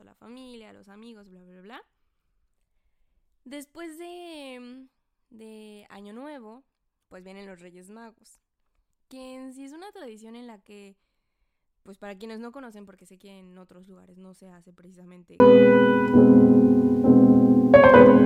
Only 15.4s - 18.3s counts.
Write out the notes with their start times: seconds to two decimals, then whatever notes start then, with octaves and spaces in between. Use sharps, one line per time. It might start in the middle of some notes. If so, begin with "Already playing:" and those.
Already playing: B2 G#3 C4 B4
16.13 B2 G#3 C4
17.04 B2 G#3 C4
17.74 C#5
17.84 C5
17.93 B2 G#3 C4 B4